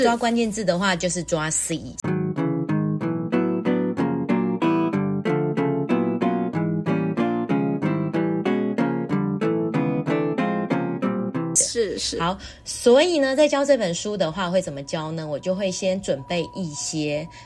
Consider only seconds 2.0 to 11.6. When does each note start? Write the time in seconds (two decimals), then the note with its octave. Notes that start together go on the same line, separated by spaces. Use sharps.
2.04 G#2 D#3 F#3
2.36 D2 C#3 E3
2.69 G#2 D#3 G#3
3.01 B1 A2 E3
3.32 A2 F#3 B3 E4
3.65 A2 F#3 B3 D4
3.97 F#2 C#3 F3 A#3
4.29 A#2 F#3 A#3 D4
4.62 A2 E3 G3 B3 E4
4.93 G2 D3 G3
5.25 D3 F3 A3
5.57 D2 C#3 F3 A3
5.89 A#2 F#3 B3 E4
6.21 B2 F#3 A#3 C#4 F4
6.53 G#2 E3 G#3
6.86 A2 E3 G3 A#3 C#4
7.17 A#2 F3 A#3 D4 F4
7.49 D#2 C#3 F3 G#3 C#4
7.82 G#2 D#3 G3 C4 E4
8.13 A2 E3 G3
8.45 B2 G#3 C#4 F#4
8.78 C#3 F3 A#3 C#4
9.09 F2 D3 G3
9.41 B1 A2 E3 A3
9.74 D#2 C#3 E3 G#3 B3
10.06 D2 C3 E3 A3 D4
10.38 A2 F3 G#3 C4 F4
10.70 C#2 C3 F3 A#3 C#4
11.02 B1 A#2 G3 C4
11.34 C3 E3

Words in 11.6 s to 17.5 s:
是是。好，所以呢，在教这本书的话，会怎么教呢？我就会先准备一些